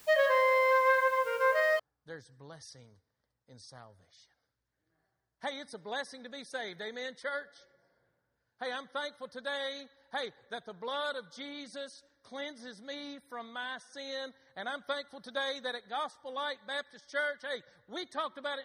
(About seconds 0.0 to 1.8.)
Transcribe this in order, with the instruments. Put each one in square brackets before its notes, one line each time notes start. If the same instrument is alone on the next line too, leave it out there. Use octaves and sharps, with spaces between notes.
[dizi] D#5
C#5
C5
C5
A#4
C5
D#5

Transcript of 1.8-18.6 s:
there's blessing in salvation. Hey, it's a blessing to be saved. Amen, church? Hey, I'm thankful today, hey, that the blood of Jesus cleanses me from my sin. And I'm thankful today that at Gospel Light Baptist Church, hey, we talked about it